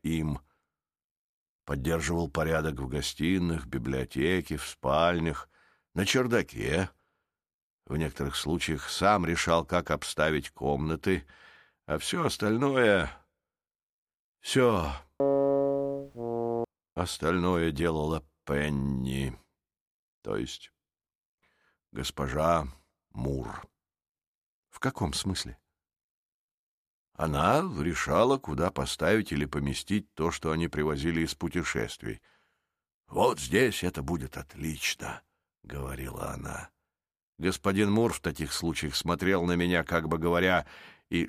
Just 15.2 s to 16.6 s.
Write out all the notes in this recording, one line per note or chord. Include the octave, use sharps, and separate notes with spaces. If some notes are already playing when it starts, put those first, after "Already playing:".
Already playing: C#3
A#2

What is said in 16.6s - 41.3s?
остальное делала Пенни, то есть госпожа Мур. В каком смысле? Она решала, куда поставить или поместить то, что они привозили из путешествий. «Вот здесь это будет отлично»,— говорила она. Господин Мур в таких случаях смотрел на меня, как бы говоря, и